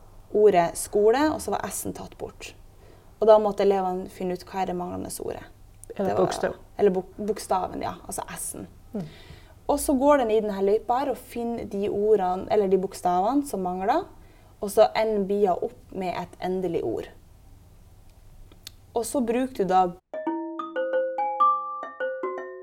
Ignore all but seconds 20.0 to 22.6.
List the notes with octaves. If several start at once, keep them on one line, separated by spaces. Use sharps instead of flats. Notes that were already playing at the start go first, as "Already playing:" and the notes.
D#5
E4
D#6
C5
C5
G#5
D6
E5
C5
F#4
E5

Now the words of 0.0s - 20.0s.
ordet skole, og så var S-en tatt bort. Og da måtte elevene finne ut hva er det manglende ordet. Eller bokstav. Eller bok, bokstaven, ja. Altså S-en. Mm. Og så går den i denne løypa her og finner de ordene, eller de bokstavene som mangler, og så ender Bia opp med et endelig ord. Og så bruker du da